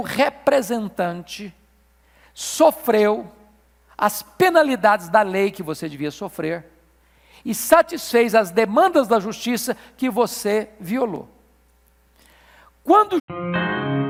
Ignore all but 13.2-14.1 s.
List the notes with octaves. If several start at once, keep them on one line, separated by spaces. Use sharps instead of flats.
F3
G#3 D#4 F#4 C5
C#3